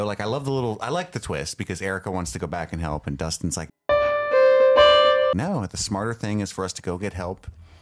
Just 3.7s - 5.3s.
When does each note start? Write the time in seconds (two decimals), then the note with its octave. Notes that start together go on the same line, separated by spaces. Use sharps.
3.89 D5
4.32 C5
4.77 C5 D5